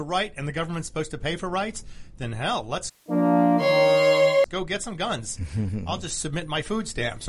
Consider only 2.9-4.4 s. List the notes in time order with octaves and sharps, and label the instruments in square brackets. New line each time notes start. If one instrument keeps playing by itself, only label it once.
[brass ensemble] F3 A#3 D4
[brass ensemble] D#3 [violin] C#5 C6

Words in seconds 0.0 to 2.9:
right, and the government's supposed to pay for rights, then hell, let's